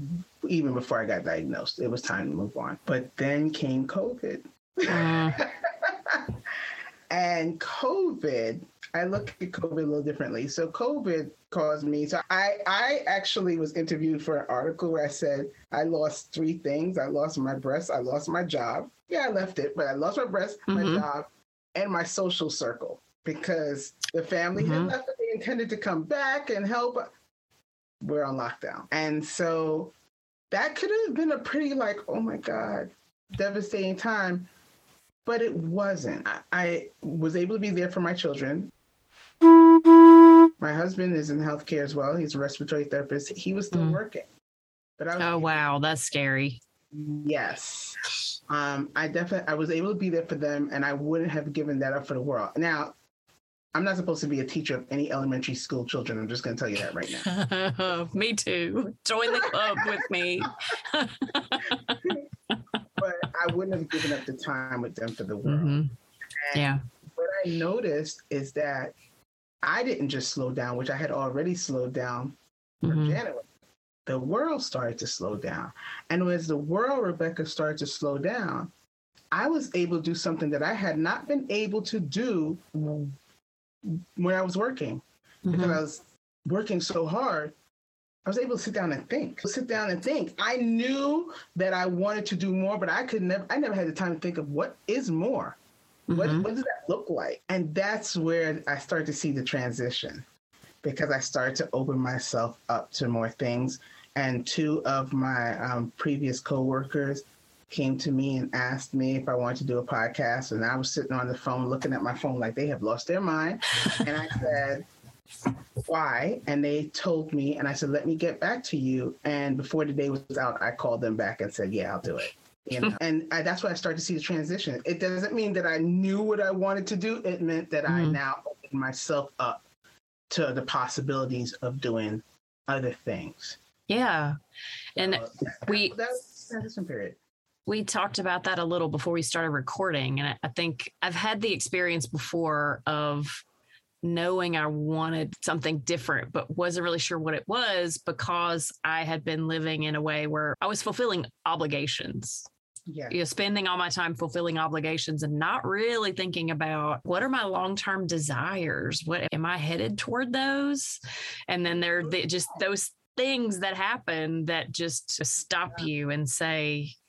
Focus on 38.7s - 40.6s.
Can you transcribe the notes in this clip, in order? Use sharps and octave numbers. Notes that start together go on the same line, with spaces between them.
E4
E4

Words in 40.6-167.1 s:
My husband is in healthcare as well. He's a respiratory therapist. He was still mm. working. But I was oh wow, that's scary. Yes, um, I definitely I was able to be there for them, and I wouldn't have given that up for the world. Now, I'm not supposed to be a teacher of any elementary school children. I'm just going to tell you that right now. me too. Join the club with me. but I wouldn't have given up the time with them for the world. Mm-hmm. Yeah what I noticed is that I didn't just slow down, which I had already slowed down for mm-hmm. January. The world started to slow down. And as the world, Rebecca, started to slow down, I was able to do something that I had not been able to do when I was working mm-hmm. because I was working so hard. I was able to sit down and think. Sit down and think. I knew that I wanted to do more, but I could never. I never had the time to think of what is more. What, mm-hmm. what does that look like? And that's where I start to see the transition because I started to open myself up to more things. And two of my um, previous coworkers came to me and asked me if I wanted to do a podcast. And I was sitting on the phone looking at my phone like they have lost their mind. and I said, why? And they told me, and I said, let me get back to you. And before the day was out, I called them back and said, yeah, I'll do it you know and I, that's why i started to see the transition it doesn't mean that i knew what i wanted to do it meant that mm-hmm. i now opened myself up to the possibilities of doing other things yeah and uh, we that's transition period we talked about that a little before we started recording and i think i've had the experience before of knowing I wanted something different, but wasn't really sure what it was because I had been living in a way where I was fulfilling obligations. Yeah. You know, spending all my time fulfilling obligations and not really thinking about what are my long-term desires? What am I headed toward those? And then there are just those things that happen that just stop you and say